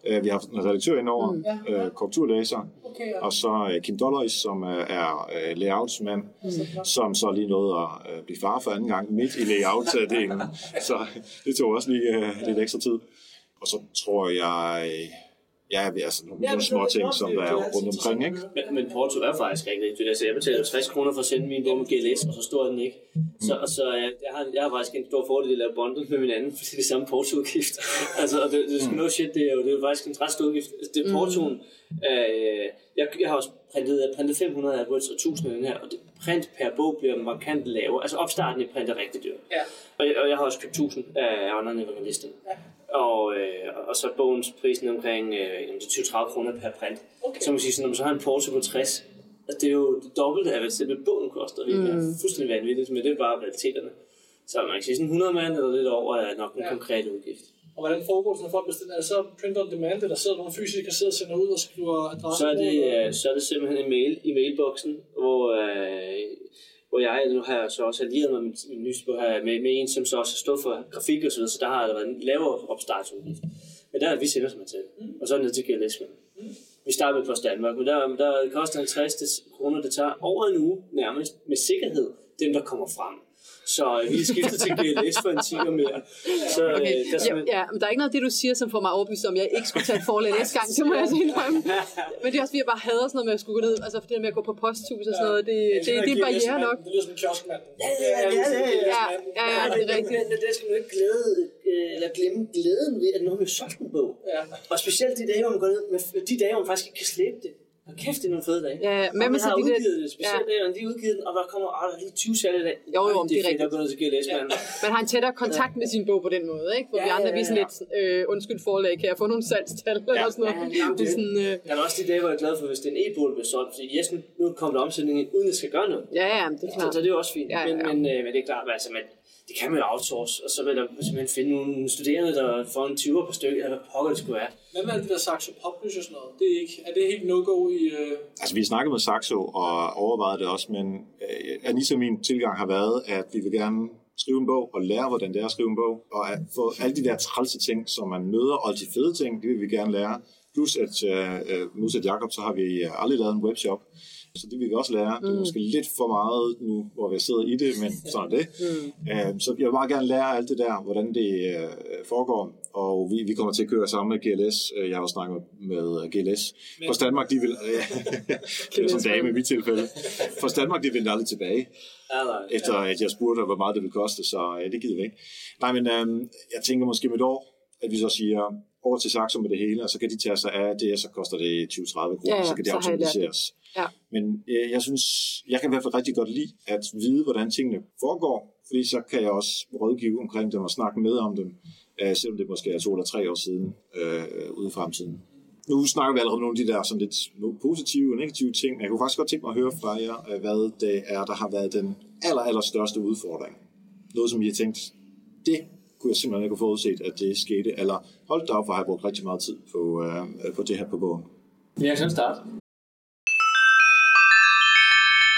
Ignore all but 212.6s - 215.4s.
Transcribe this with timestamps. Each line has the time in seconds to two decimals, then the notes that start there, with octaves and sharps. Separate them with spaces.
213.27 E7
213.40 E6
213.55 G6
213.80 D#7
213.97 D#7
214.15 D6
214.31 A6
214.43 G#6
214.61 G7
214.76 C#7
214.91 A6
215.21 A6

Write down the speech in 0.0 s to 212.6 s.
øh, vi har haft en redaktør indover, mm. øh, korrekturlæser, Okay, ja. og så øh, Kim Dolleris, som øh, er øh, layoutsmand, som så lige nåede at øh, blive far for anden gang midt i layout-delen. så det tog også lige øh, lidt ekstra tid. Og så tror jeg, ja, vi er sådan nogle, Ja, det små ting, som om, der det er rundt omkring, ikke? Men, men Porto er faktisk ikke rigtigt. Altså, jeg betaler 60 kroner for at sende min med GLS, og så står den ikke. Så, så øh, jeg, har, jeg har faktisk en stor fordel at lave bundle med min anden, fordi det er samme portoudgift. altså, og det, det, er sgu no shit, det er jo, det er faktisk en ret stor udgift. Altså, det er portoen. Øh, jeg, jeg har også printet, jeg printet 500 AdWords og 1000 af den her, og det, print per bog bliver markant lavere. Altså opstarten i print er rigtig dyr. Ja. Og jeg, og jeg har også købt 1000 af online evangelister. Ja. Og, øh, og så bogens prisen omkring øh, jamen, det er 20-30 kroner per print. Okay. Så man sige, sådan, når man så har en porto på 60, altså, det er jo det dobbelte af, hvad selve bogen koster. Det er mm. fuldstændig vanvittigt, men det er bare realiteterne. Så man kan sige, sådan 100 mand eller lidt over er nok en Ja. ja. konkret udgift. Og hvordan foregår det, når folk bestiller? Er det så print on demand, eller sidder nogle fysikere sidder og sender ud og skriver adresse? Så er, på, det, eller- øh, så er det simpelthen en mail i mailboksen, hvor, øh, hvor jeg nu har jeg så også allieret mig med min nye her med, med en, som så også står for grafik og så videre, så der har der været en lavere opstartsudgift. Men der er vi sender som til, og så ned til GLS. Vi starter med Post Danmark, men der, der koster 50 kroner, det tager over en uge nærmest med sikkerhed, dem der kommer frem. Så øh, vi er skiftet til GLS for en 10 mere. Så øh, Okay. der er Ja, simpelthen, ja, men der er ikke noget af det, du siger, som får mig overbevist om, jeg ikke skulle tage et forlag næste gang. Det må jeg så indrømme. Men det er også, fordi jeg bare hader sådan noget med at skulle gå ned. Altså, for det der med at gå på posthus og sådan noget, det, det, det, det er en barriere nok. Det lyder som en kioskmand. Ja, ja, ja, ja, ja. Ja, ja, ja, det er rigtigt. Men det skal man jo ikke glæde, øh, eller glemme glæden ved, at nu har vi solgt en bog. Ja. Og specielt de dage, hvor man går ned, med de dage, hvor man faktisk ikke kan slæbe det. Og kæft, det er nogle fede dage. Ja, ja. Og med man så har de der- udgivet det, specielt ja. man lige har udgivet den, og der kommer, åh, der er lige 20 salg i dag. Jo, jo, men det er er rigtigt. at gå ned til GLS, mand. Man har en tættere kontakt med sin bog på den måde, ikke? Hvor Ja, vi andre ja, vi er sådan ja. lidt, øh, undskyld forlag, kan jeg få nogle salgstal eller sådan noget? Ja, jamen, det er sådan, øh, Jeg er også de dage, hvor jeg er glad for, hvis det er en e-bog, der bliver solgt, fordi yes, nu, kommer der omsætning ind, uden at skal gøre noget. ja, ja, det er Så, klart. så det er også fint. Ja, ja, ja. Men, men, øh, men det er klart, altså, man, det kan man jo outsource, og så vil der simpelthen finde nogle studerende, der får en 20'er på stykket, eller hvad pokker det skulle være. Hvad med alt det der Saxo Publish og sådan noget? Det er, ikke, er det helt no-go i... Øh... Altså, vi har snakket med Saxo og overvejet det også, men øh, og min tilgang har været, at vi vil gerne skrive en bog og lære, hvordan det er at skrive en bog, og at få alle de der trælse ting, som man møder, og de fede ting, det vil vi gerne lære. Plus at, øh, øh, modsat Jacob, så har vi øh, aldrig lavet en webshop. Så det vil vi også lære. Det er måske lidt for meget nu, hvor vi sidder i det, men sådan er det. Mm. Så jeg vil meget gerne lære alt det der, hvordan det øh, foregår. Og vi, vi kommer til at køre sammen med GLS. Øh, Jeg har også snakket med GLS. For Danmark, de vil... det er sådan en dame i mit tilfælde. For Danmark, de vil aldrig tilbage. Ja. Efter at jeg spurgte, hvor meget det ville koste, så øh, det gider vi ikke. Nej, men øh, jeg tænker måske med et år, at vi så siger, over til Saxo med det hele, og så kan de tage sig af det, og så koster det 20-30 kroner, Ja, ja, så kan det så automatiseres. Ja. Men øh, jeg synes, jeg kan i hvert fald rigtig godt lide at vide, hvordan tingene foregår, fordi så kan jeg også rådgive omkring dem og snakke med om dem, øh, selvom det måske er to eller tre år siden øh, ude i fremtiden. Nu snakker vi allerede om nogle af de der sådan lidt positive og negative ting, men jeg kunne faktisk godt tænke mig at høre fra jer, øh, hvad det er, der har været den aller, aller største udfordring. Noget, som I har tænkt, det kunne jeg simpelthen ikke have forudset, at det skete, eller hold da op, hvor har jeg brugt rigtig meget tid på, øh, på det her på bogen. Jeg kan starte.